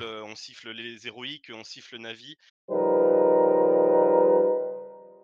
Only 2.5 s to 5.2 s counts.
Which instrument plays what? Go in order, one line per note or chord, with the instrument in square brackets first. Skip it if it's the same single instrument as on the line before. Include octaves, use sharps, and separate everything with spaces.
[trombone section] C#3 F3 G3 D#4 A#4 B4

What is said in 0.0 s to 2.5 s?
euh, on siffle les héroïques, on siffle Navi.